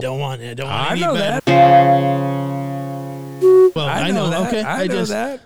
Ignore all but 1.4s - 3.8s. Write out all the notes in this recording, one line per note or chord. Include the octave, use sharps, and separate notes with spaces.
C#3 F3 C5
F#4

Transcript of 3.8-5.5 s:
will. I know that. Okay. I know just, that.